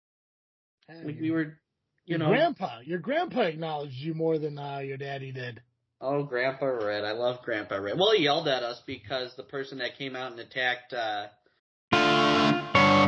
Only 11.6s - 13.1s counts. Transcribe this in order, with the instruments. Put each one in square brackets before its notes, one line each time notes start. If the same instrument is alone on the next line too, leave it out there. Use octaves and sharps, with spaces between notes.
[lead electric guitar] D3 A3 [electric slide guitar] F4
[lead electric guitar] G2 D3 [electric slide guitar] C#5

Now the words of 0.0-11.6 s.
Hey, Like we were, you your know, grandpa, your grandpa acknowledged you more than uh, your daddy did. Oh, Grandpa Red. I love Grandpa Red. Well, he yelled at us because the person that came out and attacked uh,